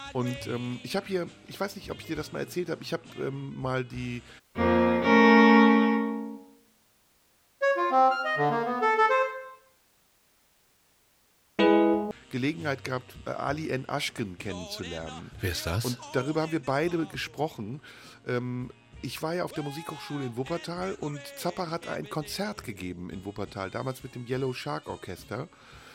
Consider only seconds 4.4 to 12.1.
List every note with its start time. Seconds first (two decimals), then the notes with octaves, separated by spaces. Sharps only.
4.56 F2 A#3
5.03 A3 C#4 A#4
7.62 C#5
7.77 F4
7.91 C4
8.11 F6
8.25 D#5
8.37 D3
8.50 A#3
8.65 B3
8.81 A4
8.97 A4
9.10 C5
11.59 G#3 E4 G#4 B4